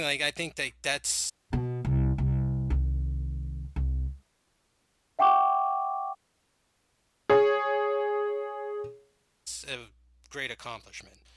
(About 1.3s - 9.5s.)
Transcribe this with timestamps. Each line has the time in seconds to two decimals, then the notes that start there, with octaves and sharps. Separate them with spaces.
1.53 B2
1.85 C2
2.18 C2
2.70 C2 D#3
3.76 C2
5.19 E5 F#5 G5 C#6 D6
7.30 G#4 C#5